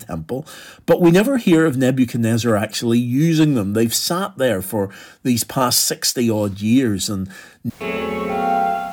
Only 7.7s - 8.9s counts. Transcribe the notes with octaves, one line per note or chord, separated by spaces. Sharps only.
E2 F#3 A3 C4 G#4 C#6
B3 F5 G5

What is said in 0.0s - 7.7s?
temple. But we never hear of Nebuchadnezzar actually using them. They've sat there for these past 60 odd years, and